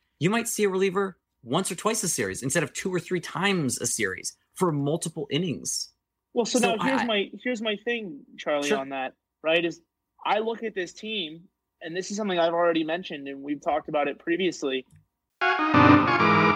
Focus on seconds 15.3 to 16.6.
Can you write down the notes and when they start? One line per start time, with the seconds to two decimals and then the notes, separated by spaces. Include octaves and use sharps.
15.41 F#4 F5 G#5
15.59 D#4
15.74 G2 B2 D3 C4 D4 D#4
16.07 F4 G#5 C#6
16.20 G#2 E3 A#4 D6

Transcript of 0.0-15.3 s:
you might see a reliever once or twice a series instead of two or three times a series for multiple innings. Well, so, so now here's I, my here's my thing, Charlie, sure. on that. Right? Is I look at this team, and this is something I've already mentioned, and we've talked about it previously.